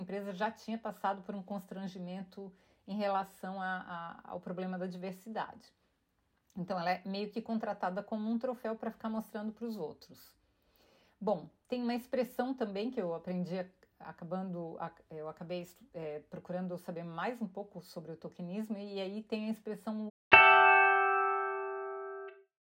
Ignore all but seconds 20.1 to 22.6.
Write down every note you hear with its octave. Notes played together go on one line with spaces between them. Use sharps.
G4 E5 F#5 G5 A5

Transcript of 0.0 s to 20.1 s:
empresa já tinha passado por um constrangimento em relação a, a, ao problema da diversidade. Então ela é meio que contratada como um troféu para ficar mostrando para os outros. Bom, tem uma expressão também que eu aprendi acabando, eu acabei é, procurando saber mais um pouco sobre o tokenismo e aí tem a expressão